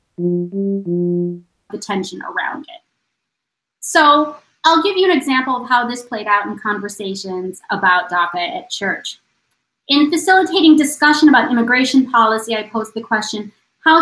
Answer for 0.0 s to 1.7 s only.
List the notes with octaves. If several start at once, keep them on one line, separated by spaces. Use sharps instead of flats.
F3
G3
F3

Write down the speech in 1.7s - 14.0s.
the tension around it. So I'll give you an example of how this played out in conversations about DACA at church. In facilitating discussion about immigration policy, I posed the question, how